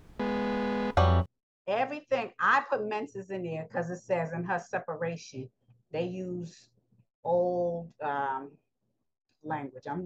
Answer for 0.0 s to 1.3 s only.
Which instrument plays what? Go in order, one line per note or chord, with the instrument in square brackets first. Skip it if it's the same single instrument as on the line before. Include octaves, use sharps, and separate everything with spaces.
[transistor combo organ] G#3 B3
[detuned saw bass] F2 [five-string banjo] E3 F#3 G3